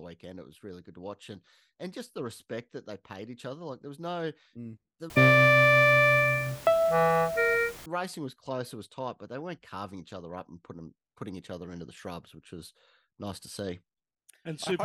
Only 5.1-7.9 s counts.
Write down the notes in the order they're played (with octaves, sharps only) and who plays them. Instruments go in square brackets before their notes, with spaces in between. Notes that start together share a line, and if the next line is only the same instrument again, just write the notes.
[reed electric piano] C3 [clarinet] D5
[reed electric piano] E5
[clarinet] E3
A#4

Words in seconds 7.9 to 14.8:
racing was close, it was tight, but they weren't carving each other up and putting putting each other into the shrubs, which was nice to see. And Super